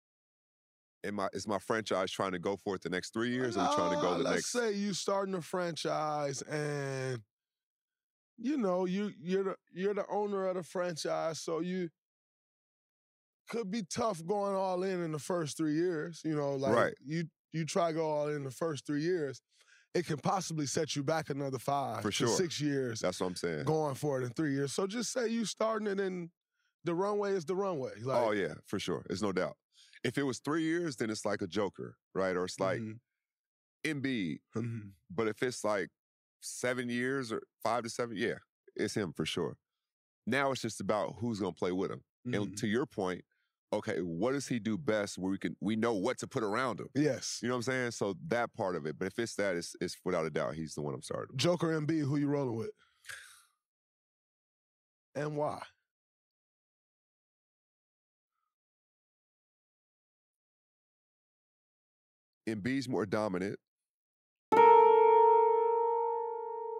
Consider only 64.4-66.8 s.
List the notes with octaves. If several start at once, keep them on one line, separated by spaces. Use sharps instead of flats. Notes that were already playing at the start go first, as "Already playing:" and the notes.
A4 A#4